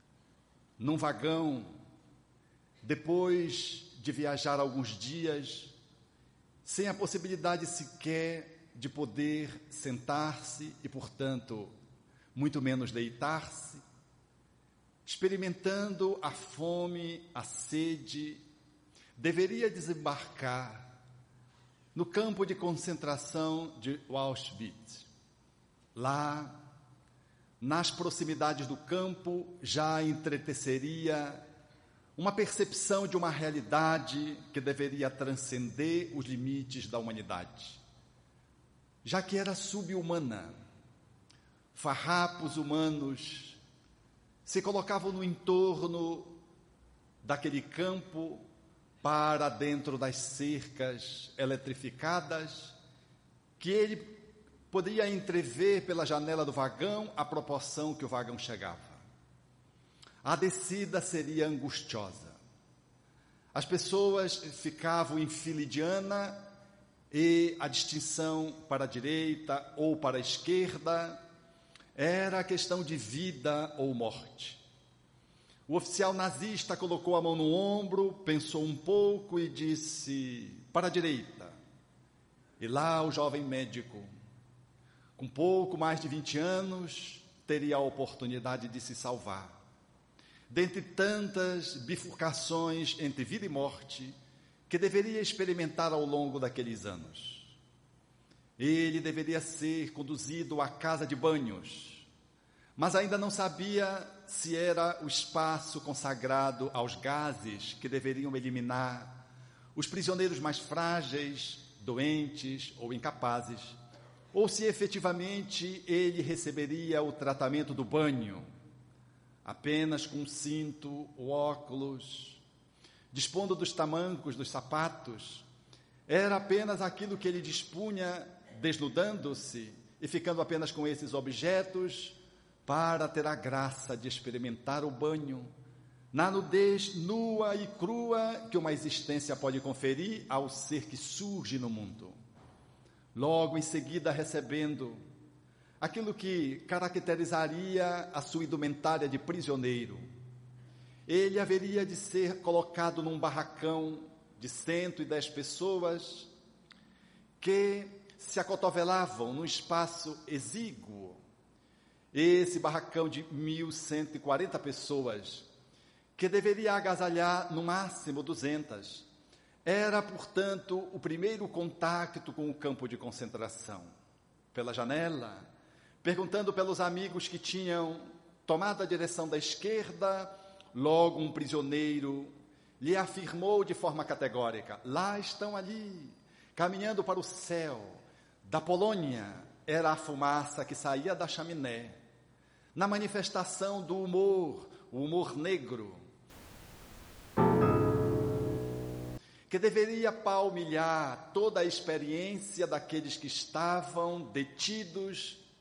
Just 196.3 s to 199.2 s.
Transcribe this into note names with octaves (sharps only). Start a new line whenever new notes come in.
F1 B1 D4 G4 A4 C5
C#2 G#2 D#6 E6 G#6